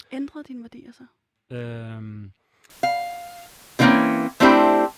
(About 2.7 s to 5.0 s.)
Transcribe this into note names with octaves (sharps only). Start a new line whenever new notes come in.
F5
B2 D3 E3 A#3 C4 C#4
A3 C4 D4 E4 G4 C5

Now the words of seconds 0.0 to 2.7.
Ændrede dine værdier så? Øhm,